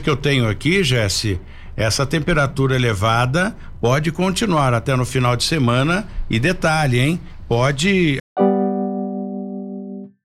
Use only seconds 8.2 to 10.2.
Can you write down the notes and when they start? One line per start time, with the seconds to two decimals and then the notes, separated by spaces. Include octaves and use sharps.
8.37 G3 B3 G4 D5 F#5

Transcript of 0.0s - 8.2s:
que eu tenho aqui, Jesse, essa temperatura elevada pode continuar até no final de semana e detalhe, hein? Pode